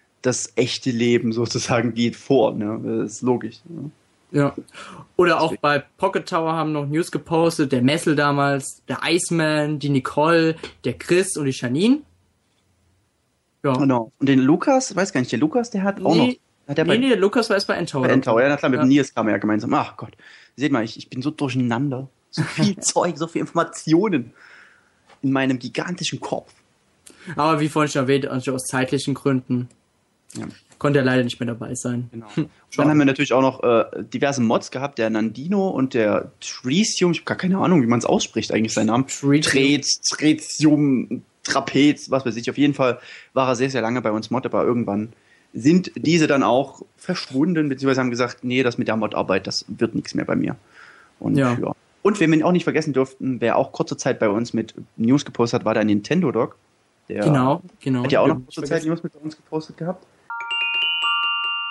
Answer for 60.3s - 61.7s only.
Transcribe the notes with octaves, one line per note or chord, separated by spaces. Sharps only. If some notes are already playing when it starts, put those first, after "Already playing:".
Already playing: A#5 D6 F6
D7
F7
D#7
F7
F#7
A#5 D6 F6 F7
F7
F7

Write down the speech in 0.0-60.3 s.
das echte Leben sozusagen geht vor. Ne? Das ist logisch. Ne? Ja. Oder auch bei Pocket Tower haben noch News gepostet, der Messel damals, der Iceman, die Nicole, der Chris und die Janine. Ja. Genau. Und den Lukas, weiß gar nicht, der Lukas, der hat auch nee, noch. Hat der nee, bei, nee, der Lukas war erst bei Endtower. Bei Endtower, ja, na klar, mit ja. Nils kam er ja gemeinsam. Ach Gott. Seht mal, ich, ich bin so durcheinander. So viel Zeug, so viel Informationen in meinem gigantischen Kopf. Aber wie vorhin schon erwähnt, also aus zeitlichen Gründen ja. Konnte er leider nicht mehr dabei sein. Genau. Dann haben wir natürlich auch noch äh, diverse Mods gehabt, der Nandino und der Tresium, ich habe gar keine Ahnung, wie man es ausspricht, eigentlich sein Name. Trez, Trapez, was weiß ich. Auf jeden Fall war er sehr, sehr lange bei uns Mod, aber irgendwann sind diese dann auch verschwunden, beziehungsweise haben gesagt, nee, das mit der Mod-Arbeit, das wird nichts mehr bei mir. Und ja. ja. Und wen wir auch nicht vergessen durften, wer auch kurze Zeit bei uns mit News gepostet hat, war der Nintendo Dog. Der genau, genau. Hat ja auch noch kurze Zeit News mit uns gepostet gehabt.